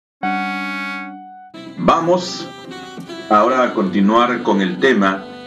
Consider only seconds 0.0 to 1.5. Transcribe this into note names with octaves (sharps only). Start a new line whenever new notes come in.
G3 C#4 D4 F#5